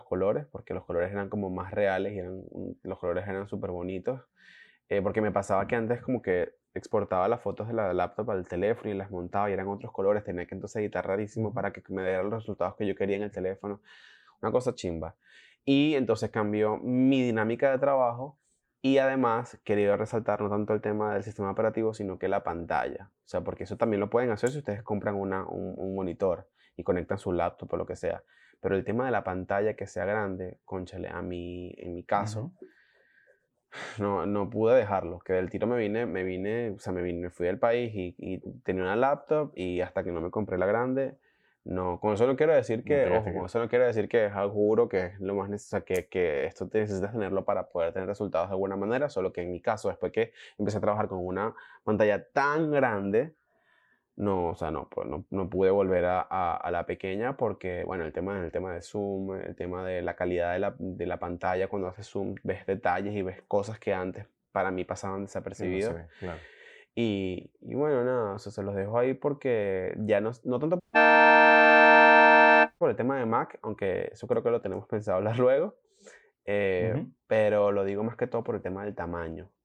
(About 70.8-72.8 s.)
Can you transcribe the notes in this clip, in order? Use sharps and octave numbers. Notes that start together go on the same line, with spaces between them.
A#3 D#4 G5 A5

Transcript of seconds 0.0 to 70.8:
colores, porque los colores eran como más reales y eran, los colores eran súper bonitos, eh, porque me pasaba que antes como que exportaba las fotos de la laptop al teléfono y las montaba y eran otros colores, tenía que entonces editar rarísimo para que me dieran los resultados que yo quería en el teléfono, una cosa chimba. Y entonces cambió mi dinámica de trabajo y además, quería resaltar no tanto el tema del sistema operativo, sino que la pantalla. O sea, porque eso también lo pueden hacer si ustedes compran una, un, monitor y conectan su laptop o lo que sea. Pero el tema de la pantalla que sea grande, conchale, a mí, en mi caso, no, no pude dejarlo. Que del tiro me vine, me vine, o sea, me vine, me fui del país y, y tenía una laptop y hasta que no me compré la grande, no, con eso no quiero decir que, ojo, con eso no quiero decir que es juro que es lo más necesario, que, que esto necesitas tenerlo para poder tener resultados de alguna manera, solo que en mi caso, después que empecé a trabajar con una pantalla tan grande, no, o sea, no, pues no, no pude volver a, a, la pequeña porque, bueno, el tema, el tema de zoom, el tema de la calidad de la, de la pantalla, cuando haces zoom, ves detalles y ves cosas que antes para mí pasaban desapercibidos. claro. Y, y, bueno, nada, o sea, se los dejo ahí porque ya no, no tanto